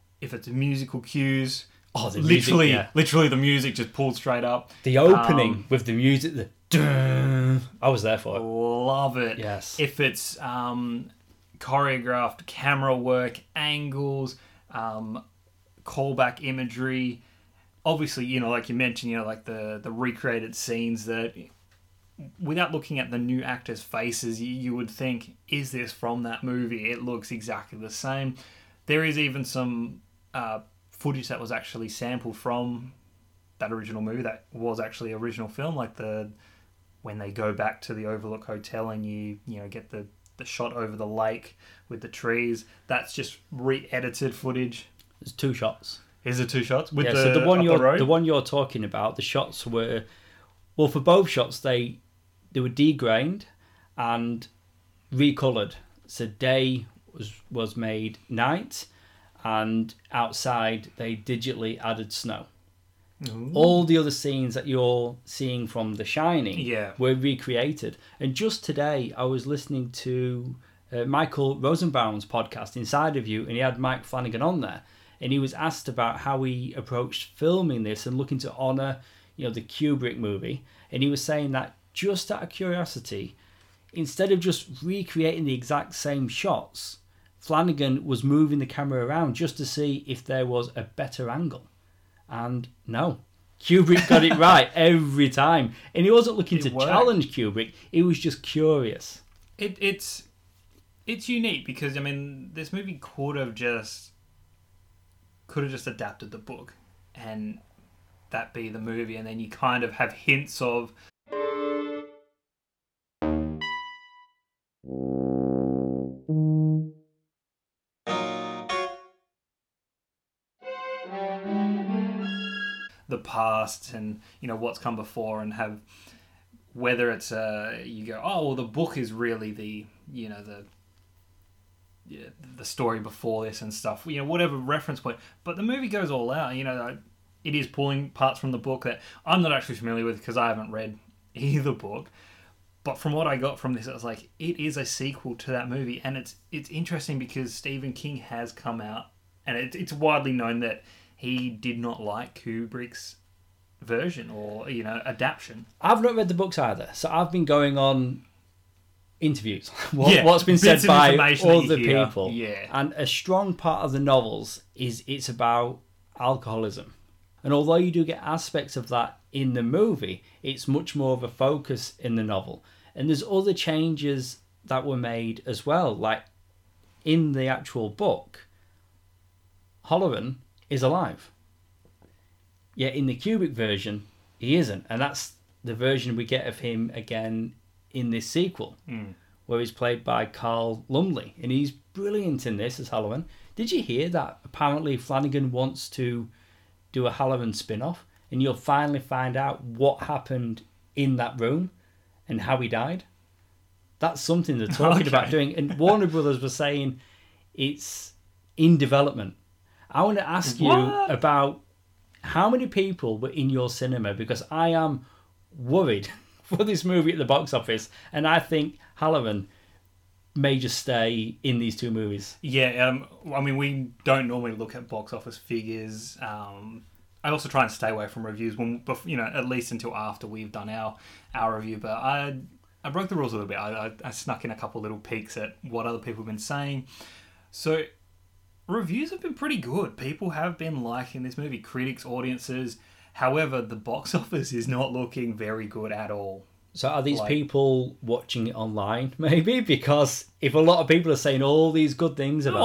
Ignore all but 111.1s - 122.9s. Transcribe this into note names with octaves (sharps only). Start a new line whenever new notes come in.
D4 G#4 A4 D5 C6
D#2
B5
C2
D#3
A#2 F#3 D#4 F4
F4 F#4 C#5 C6
C5 F#5
F#3 G3 G4
G#3 E4 F#4 G4
G3 A3 A#3
F6 G#6